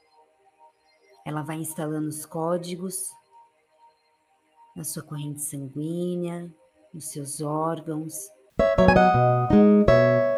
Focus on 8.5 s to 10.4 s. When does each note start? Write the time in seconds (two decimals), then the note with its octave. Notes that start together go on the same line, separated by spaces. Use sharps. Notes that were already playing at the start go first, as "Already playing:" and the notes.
8.59 C#5 E5
8.78 F#3 B3 C#5 E5
8.88 G#5
8.96 D#5 F#5
9.14 B2
9.50 G#3 D#4
9.88 B2 C#5 E5